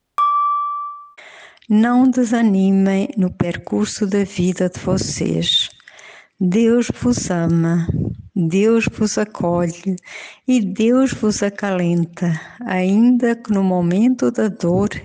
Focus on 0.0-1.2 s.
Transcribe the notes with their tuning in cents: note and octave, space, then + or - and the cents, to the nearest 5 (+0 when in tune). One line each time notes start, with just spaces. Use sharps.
D6 -15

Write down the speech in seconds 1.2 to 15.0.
Não desanimem no percurso da vida de vocês. Deus vos ama, Deus vos acolhe e Deus vos acalenta, ainda que no momento da dor